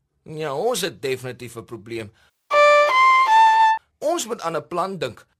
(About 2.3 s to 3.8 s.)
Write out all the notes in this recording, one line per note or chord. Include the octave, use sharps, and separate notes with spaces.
D5
C6
A5